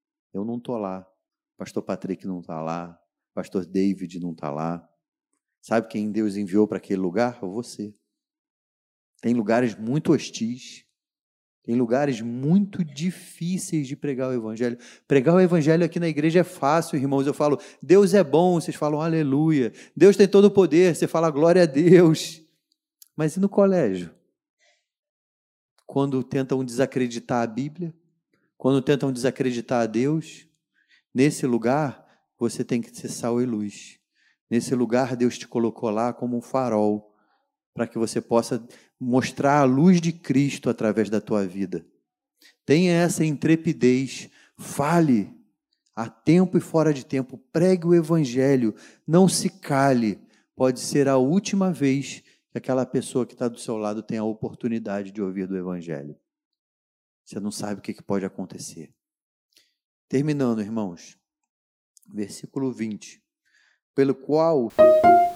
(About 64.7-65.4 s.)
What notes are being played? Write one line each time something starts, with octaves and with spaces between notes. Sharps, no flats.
D#5
F5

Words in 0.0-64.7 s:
Eu não estou lá, pastor Patrick não está lá, pastor David não está lá. Sabe quem Deus enviou para aquele lugar? Você. Tem lugares muito hostis, tem lugares muito difíceis de pregar o Evangelho. Pregar o Evangelho aqui na igreja é fácil, irmãos. Eu falo, Deus é bom, vocês falam aleluia. Deus tem todo o poder, você fala glória a Deus. Mas e no colégio? Quando tentam desacreditar a Bíblia, quando tentam desacreditar a Deus, nesse lugar você tem que ser sal e luz. Nesse lugar Deus te colocou lá como um farol para que você possa mostrar a luz de Cristo através da tua vida. Tenha essa intrepidez, fale a tempo e fora de tempo, pregue o evangelho, não se cale. Pode ser a última vez que aquela pessoa que está do seu lado tem a oportunidade de ouvir do evangelho. Você não sabe o que pode acontecer. Terminando, irmãos, versículo 20. Pelo qual